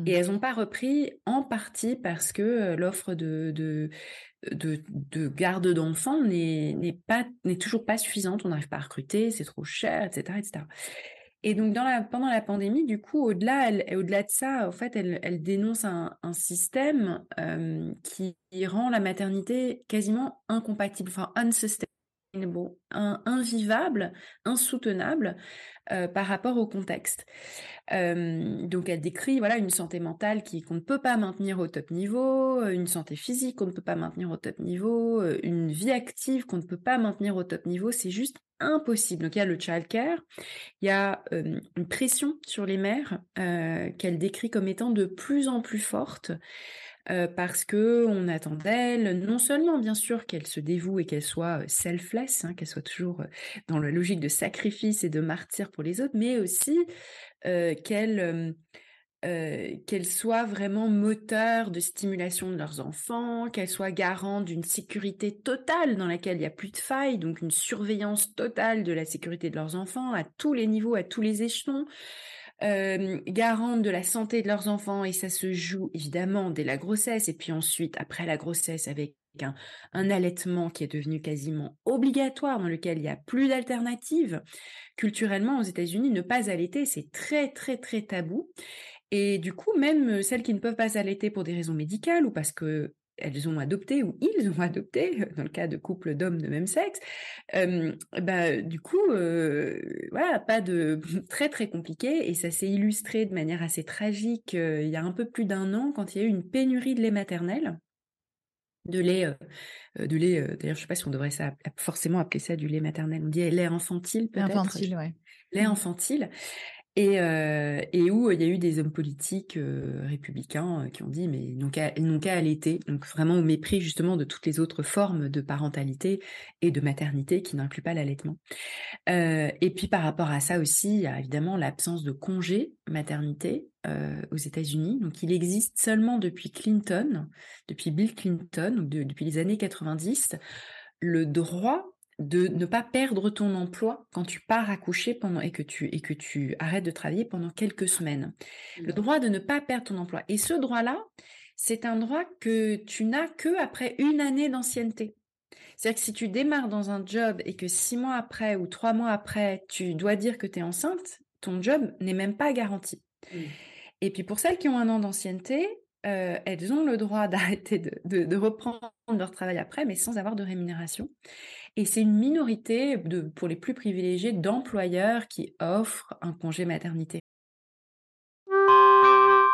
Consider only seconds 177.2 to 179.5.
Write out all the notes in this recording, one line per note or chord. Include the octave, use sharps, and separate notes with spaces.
G4
C6
D6 G6 D7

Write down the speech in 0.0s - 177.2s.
Et elles n'ont pas repris en partie parce que euh, l'offre de, de, de, de garde d'enfants n'est, pas n'est toujours pas suffisante. On n'arrive pas à recruter, c'est trop cher, etc., etc. Et donc dans la pendant la pandémie, du coup, au-delà, au-delà de ça, en fait, elle, elle dénonce un, un système euh, qui rend la maternité quasiment incompatible, enfin unsustainable un, invivable, insoutenable euh, par rapport au contexte. Euh, donc elle décrit voilà une santé mentale qui qu'on ne peut pas maintenir au top niveau, une santé physique qu'on ne peut pas maintenir au top niveau, une vie active qu'on ne peut pas maintenir au top niveau, c'est juste impossible. Donc il y a le childcare, il y a euh, une pression sur les mères qu'elle décrit comme étant de plus en plus forte. Euh, parce que on attend d'elle non seulement bien sûr qu'elle se dévoue et qu'elle soit selfless, hein, qu'elle soit toujours dans la logique de sacrifice et de martyr pour les autres, mais aussi qu'elle euh, qu'elle soit vraiment moteur de stimulation de leurs enfants, qu'elle soit garante d'une sécurité totale dans laquelle il n'y a plus de failles, donc une surveillance totale de la sécurité de leurs enfants à tous les niveaux, à tous les échelons, euh, garante de la santé de leurs enfants, et ça se joue évidemment dès la grossesse, et puis ensuite après la grossesse avec un, un, allaitement qui est devenu quasiment obligatoire, dans lequel il n'y a plus d'alternative. Culturellement, aux États-Unis, ne pas allaiter, c'est très, très, très tabou. Et du coup, même celles qui ne peuvent pas allaiter pour des raisons médicales ou parce que elles ont adopté ou ils ont adopté, dans le cas de couples d'hommes de même sexe, euh, bah, du coup, euh, voilà, pas de très très compliqué et ça s'est illustré de manière assez tragique il y a un peu plus d'un an quand il y a eu une pénurie de lait maternel de lait, de lait. D'ailleurs, je sais pas si on devrait ça forcément appeler ça du lait maternel. On dit lait infantile peut-être. Infantile, ouais. Lait infantile et, euh, et où il y a eu des hommes politiques euh, républicains euh, qui ont dit mais ils n'ont qu'à qu'à allaiter, donc vraiment au mépris justement de toutes les autres formes de parentalité et de maternité qui n'incluent pas l'allaitement. et puis par rapport à ça aussi, il y a évidemment l'absence de congé maternité aux États-Unis. Donc il existe seulement depuis Clinton, depuis Bill Clinton, donc depuis les années 90, le droit de ne pas perdre ton emploi quand tu pars accoucher pendant et que tu et que tu arrêtes de travailler pendant quelques semaines. Le droit de ne pas perdre ton emploi. Et ce droit-là, c'est un droit que tu n'as que après une année d'ancienneté. C'est-à-dire que si tu démarres dans un job et que six mois après ou trois mois après, tu dois dire que tu es enceinte, ton job n'est même pas garanti. Et puis pour celles qui ont un an d'ancienneté, euh, elles ont le droit d'arrêter de, de, reprendre leur travail après, mais sans avoir de rémunération. Et c'est une minorité, de, pour les plus privilégiés, d'employeurs qui offrent un congé maternité